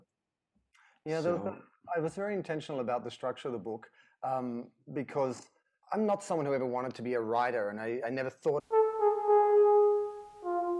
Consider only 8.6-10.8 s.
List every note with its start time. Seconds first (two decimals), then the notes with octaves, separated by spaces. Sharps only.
8.72 A4
9.00 G#4
9.29 G#4
10.44 F4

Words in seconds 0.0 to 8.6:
it? Yeah, so, I was very intentional about the structure of the book um, because I'm not someone who ever wanted to be a writer, and I, I never thought